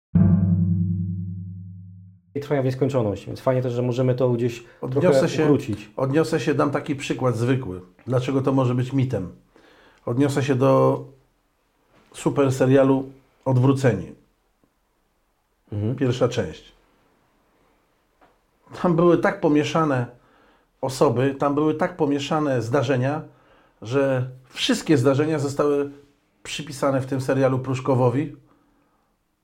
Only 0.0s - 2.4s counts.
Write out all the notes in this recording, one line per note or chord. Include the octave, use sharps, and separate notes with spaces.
G2 E3 F3